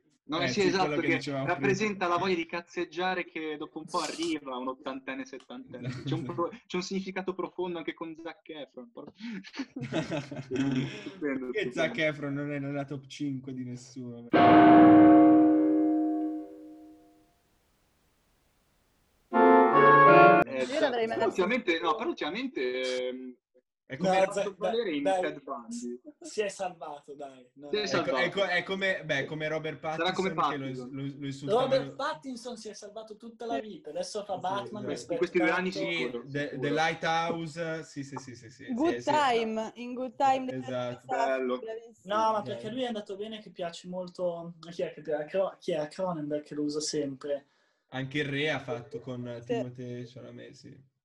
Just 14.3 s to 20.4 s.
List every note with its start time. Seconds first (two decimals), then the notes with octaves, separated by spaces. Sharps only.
14.34 D#4 G4 B4 C#5 F5
19.33 A#3 C4 F4 F#4 A4
19.74 D3 G#4 C#5
20.06 E3 F#3 D4 F4 F5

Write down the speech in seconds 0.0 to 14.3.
No, eh, sì, esatto, che, che rappresenta prima. la voglia di cazzeggiare che dopo un po' arriva un ottantenne, settantenne. C'è un, pro, c'è un significato profondo anche con Zac Efron. che Zac Efron non è nella top 5 di nessuno.